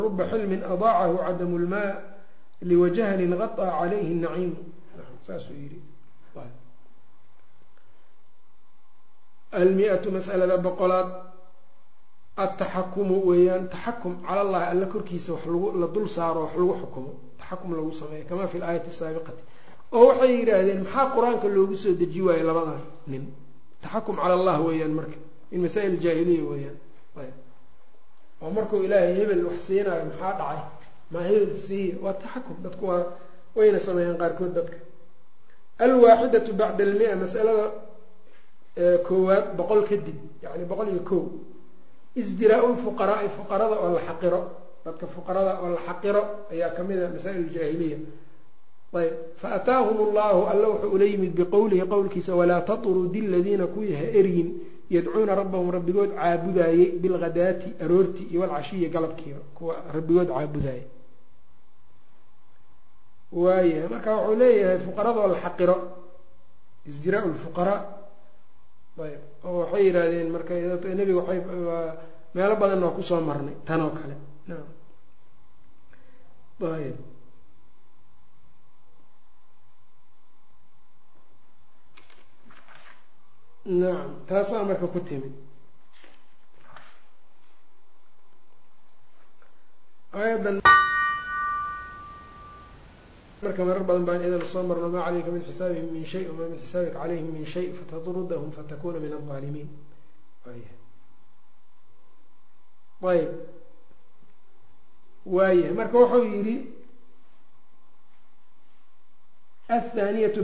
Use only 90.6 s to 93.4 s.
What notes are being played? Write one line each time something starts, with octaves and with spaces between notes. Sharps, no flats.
D6 F#6 A#6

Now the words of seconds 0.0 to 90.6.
ruba xilmin adaacahu cadamu lmaa liwajahlin qaطa calayhi naciimu saasuu yihi almi-atu masalada boqolaad ataxakumu weeyaan taxakum cala allahi alla korkiisa wax lagu la dul saaro wax lagu xukumo taxakum lagu sameeyo kama fi laayati saabiqati oo waxay yidhaahdeen maxaa qur'aanka loogu soo deji waayo labadan nin taxakum cala allah weeyaan marka min masaa'il jaahiliya weeyaan oo markuu ilaahay hebel wax siinayo maxaa dhacay maa hebel siiya waa taxakum dadku waa wayna sameeyaan qaarkood dadka alwaaxidatu bacda almia masalada koowaad boqol kadib yani boqol iyo kow isdiraa lfuqaraai fuqarada oo la xaqiro dadka fuqarada oo la xaqiro ayaa ka mid a masaa'il jaahiliya. Ayb faataahum allahu alla wuxuu ula yimid biqowlihi qowlkiisa walaa tatrudi ladiina kuwii ha eryin yadcuuna rabbahum rabbigood caabudaayey bilghadaati aroorti iyo walcashiyi galabkiiba kuwa rabbigood caabudaayey waaya marka wuxuu leeyahay fuqaradoo la xaqiro isdiraa lfuqaraa ayb. Oo waxay yidhaahdeen marka nebiga waxay meelo badan waa ku soo marnay. Tan oo kale. Naam. Ayb. Nacam taasaa marka ku timid. Aayadan